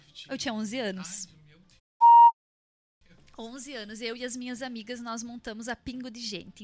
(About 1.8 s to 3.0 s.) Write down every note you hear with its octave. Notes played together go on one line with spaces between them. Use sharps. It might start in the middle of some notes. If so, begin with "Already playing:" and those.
A#5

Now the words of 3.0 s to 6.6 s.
11 anos, eu e as minhas amigas, nós montamos a Pingo de Gente.